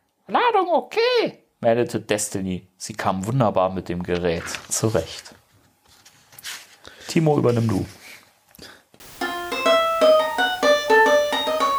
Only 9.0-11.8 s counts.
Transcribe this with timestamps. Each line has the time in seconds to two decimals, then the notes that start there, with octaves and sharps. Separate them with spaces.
9.21 F4
9.52 C5
9.66 E5
10.01 D#5
10.19 A#5
10.38 F#5
10.63 D5
10.90 A4
11.06 D5
11.32 A#5
11.47 D#5
11.60 C#5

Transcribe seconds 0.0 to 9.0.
Ladung okay, meldete Destiny. Sie kam wunderbar mit dem Gerät zurecht. Timo, übernimm du.